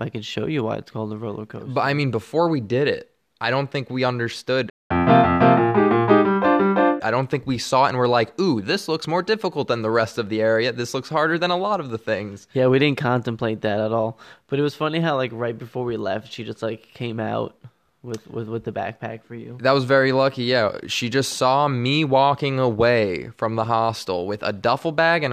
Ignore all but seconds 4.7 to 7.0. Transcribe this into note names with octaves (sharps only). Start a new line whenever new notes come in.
F2
C3 F3 A#3 F4
F2
C3 F3 A#3 F4
A#2
G#3 D#4 G4
A#2
G#3 D#4 G4
G3
D4 F4 C5
G3
D4 F4 C5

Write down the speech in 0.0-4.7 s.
I can show you why it's called the roller coaster. But I mean, before we did it, I don't think we understood.